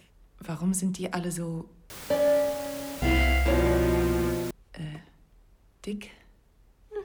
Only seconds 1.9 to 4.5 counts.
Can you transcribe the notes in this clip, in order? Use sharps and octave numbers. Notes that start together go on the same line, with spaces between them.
C#4 D5
C2 B3 E4 C5 F5
B2 F3 A#3 E4 C#5 D5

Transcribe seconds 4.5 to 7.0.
äh, dick?